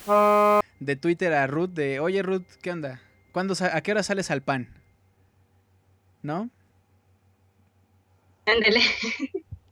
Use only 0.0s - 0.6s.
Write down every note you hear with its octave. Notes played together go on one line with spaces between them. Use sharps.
G#3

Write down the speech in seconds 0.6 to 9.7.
de Twitter a Ruth de, oye Ruth, ¿qué onda? ¿Cuándo ¿A qué hora sales al pan? ¿No? Ándale.